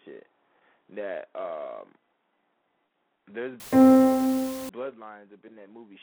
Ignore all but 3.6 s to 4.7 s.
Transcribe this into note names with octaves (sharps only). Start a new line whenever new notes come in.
C4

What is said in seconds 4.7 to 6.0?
bloodlines up in that movie